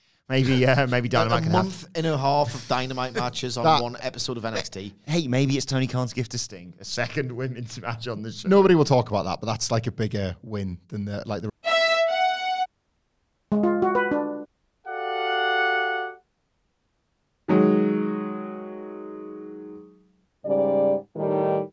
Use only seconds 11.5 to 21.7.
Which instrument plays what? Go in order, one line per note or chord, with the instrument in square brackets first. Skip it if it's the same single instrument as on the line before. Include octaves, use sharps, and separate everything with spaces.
[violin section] E5
F#5
[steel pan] G#3
F4
F#4
B4
D4
[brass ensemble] F#4 G4 A4 D5 F5 F#5
[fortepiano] D#3 F#3 G#3
[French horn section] G#2 C#3 G3 D5
A2 D#3 G3 D#4